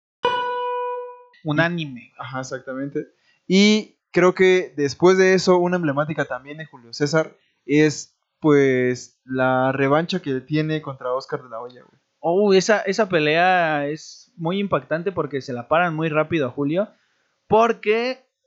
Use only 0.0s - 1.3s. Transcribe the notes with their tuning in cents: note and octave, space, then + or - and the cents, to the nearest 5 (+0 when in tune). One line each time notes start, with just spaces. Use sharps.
B4 -5